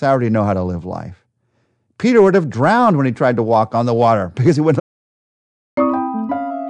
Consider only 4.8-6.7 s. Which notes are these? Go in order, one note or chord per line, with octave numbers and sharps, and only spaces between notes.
C4 E4 D5 C#6 D#6
G5 B5
A3
C#4 F5 B5
E5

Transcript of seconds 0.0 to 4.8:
I already know how to live life. Peter would have drowned when he tried to walk on the water because he wouldn't